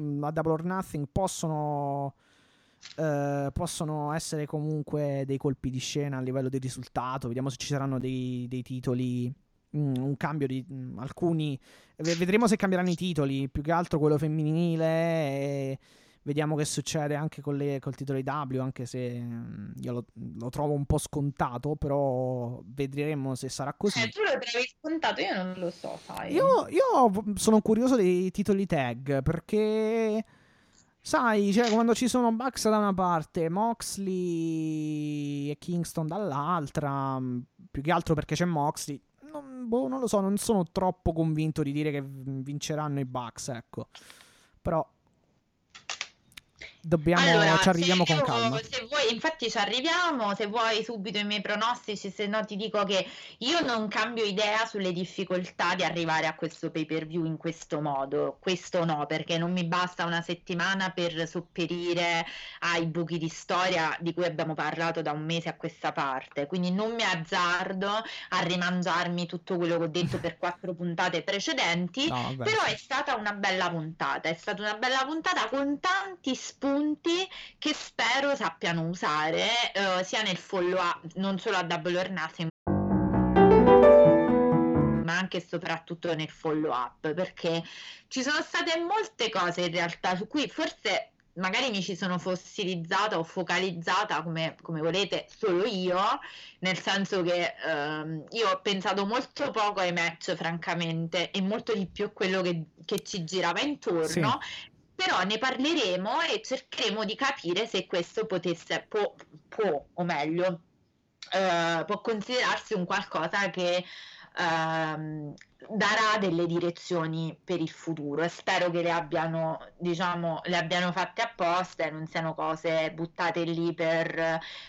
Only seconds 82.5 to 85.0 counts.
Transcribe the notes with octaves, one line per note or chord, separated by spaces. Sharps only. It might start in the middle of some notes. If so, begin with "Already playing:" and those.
G1
B1
B1
B1 G4
A4
B3
G4 B4
B3 A4 D5
E3
B3
E3
D2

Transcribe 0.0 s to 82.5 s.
a Double or Nothing possono... Uh, possono essere comunque dei colpi di scena a livello di risultato. Vediamo se ci saranno dei, dei titoli. Mm, un cambio di mm, alcuni. vedremo se cambieranno i titoli. Più che altro quello femminile. E Vediamo che succede anche con le, col titolo W, anche se mm, io lo, lo, trovo un po' scontato, però vedremo se sarà così. Eh, tu lo trovi scontato, io non lo so, sai. Io, io sono curioso dei titoli tag, perché... Sai, cioè, quando ci sono Bucks da una parte, Moxley e Kingston dall'altra, mm, più che altro perché c'è Moxley, non, boh, non lo so, non sono troppo convinto di dire che vinceranno i Bucks, ecco. Però dobbiamo, Allora, ci arriviamo con calma. Se vuoi, infatti ci arriviamo, se vuoi subito i miei pronostici, se no ti dico che io non cambio idea sulle difficoltà di arrivare a questo pay per view in questo modo. Questo no, perché non mi basta una settimana per sopperire ai buchi di storia di cui abbiamo parlato da un mese a questa parte. Quindi non mi azzardo a rimangiarmi tutto quello che ho detto per quattro puntate precedenti. No, Però è stata una bella puntata, è stata una bella puntata con tanti spunti che spero sappiano usare eh, sia nel follow up, non solo a Double or Nothing,